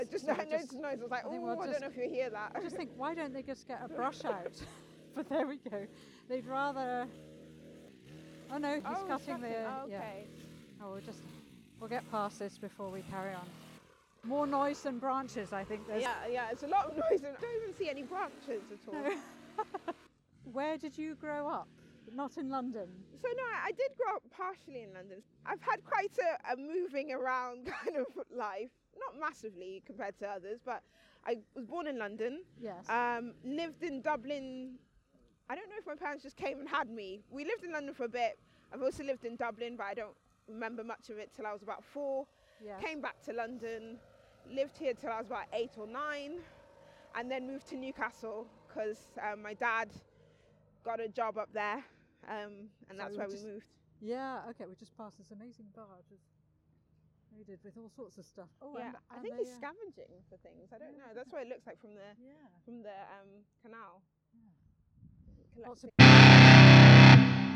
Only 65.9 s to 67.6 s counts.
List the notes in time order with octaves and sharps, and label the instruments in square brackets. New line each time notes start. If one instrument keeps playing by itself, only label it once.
[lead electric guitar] G2 C3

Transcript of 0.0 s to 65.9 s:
just so I noticed just- noise. I was like, I oh, we'll I don't know if you hear that. I just think, why don't they just get a brush out? but there we go. They'd rather. Oh no, he's oh, cutting the. Oh, Yeah. okay. Oh, we'll just we'll get past this before we carry on. More noise than branches, I think. There's. Yeah, yeah, it's a lot of noise. and I don't even see any branches at all. Where did you grow up? Not in London. So no, I did grow up partially in London. I've had quite a, a moving around kind of life, not massively compared to others, but I was born in London. Yes. Um, lived in Dublin. I don't know if my parents just came and had me. We lived in London for a bit. I've also lived in Dublin, but I don't remember much of it till I was about four. yeah. Came back to London, lived here till I was about eight or nine, and then moved to Newcastle because um, my dad got a job up there, um, and So that's we where were we just- moved. Yeah. Okay. We just passed this amazing We did with all sorts of stuff. Oh, yeah, and, I think they, he's uh, scavenging for things. I don't Yeah. know. That's what it looks like from the Yeah. from the um, canal. yeah. Lots of